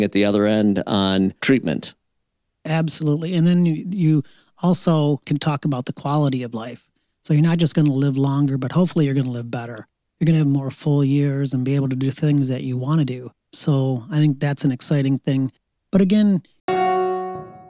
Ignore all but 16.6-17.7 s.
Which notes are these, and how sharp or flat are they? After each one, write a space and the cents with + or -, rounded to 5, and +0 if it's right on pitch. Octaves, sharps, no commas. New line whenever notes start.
F#3 +0 F#4 +0 F5 +0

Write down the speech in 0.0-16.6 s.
at the other end on treatment. Absolutely. And then you, you also can talk about the quality of life so you're not just going to live longer, but hopefully you're going to live better. You're going to have more full years and be able to do things that you want to do. So I think that's an exciting thing. But again,